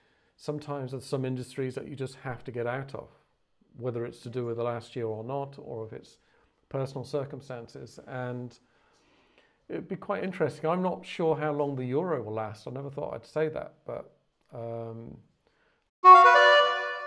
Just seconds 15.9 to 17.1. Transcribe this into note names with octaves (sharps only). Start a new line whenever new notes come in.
F#4
F5
B4
D5